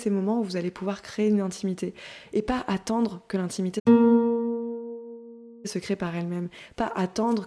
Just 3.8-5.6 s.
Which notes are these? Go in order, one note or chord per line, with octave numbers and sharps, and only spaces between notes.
A#3